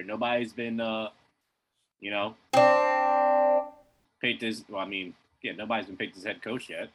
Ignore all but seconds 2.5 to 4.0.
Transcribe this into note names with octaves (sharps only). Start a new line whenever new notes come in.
C4 D4